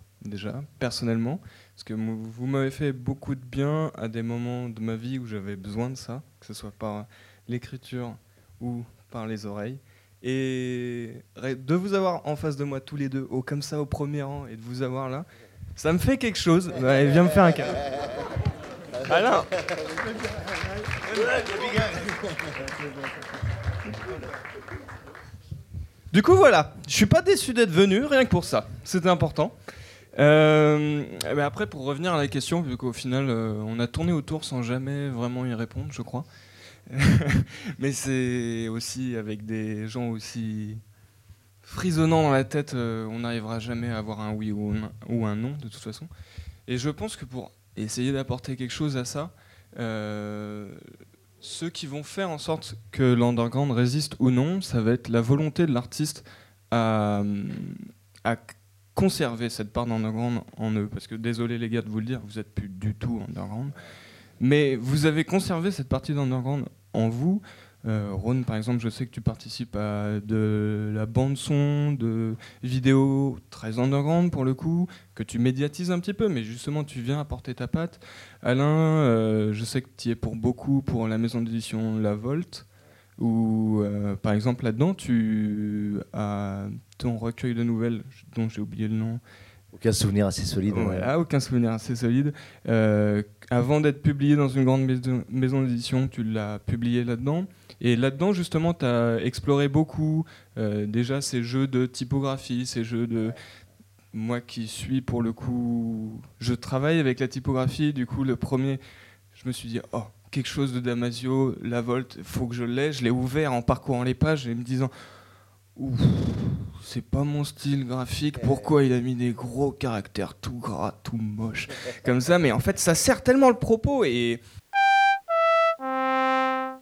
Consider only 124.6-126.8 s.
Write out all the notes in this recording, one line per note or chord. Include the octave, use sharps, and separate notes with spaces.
G5
E5
C4